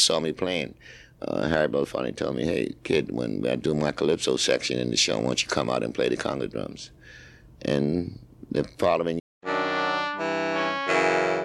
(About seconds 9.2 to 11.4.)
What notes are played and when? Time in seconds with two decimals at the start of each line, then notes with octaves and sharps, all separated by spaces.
9.46 F#2 D#3 F#3 D4
10.16 G2 E3
10.52 C#4
10.87 F#2 C#3 E3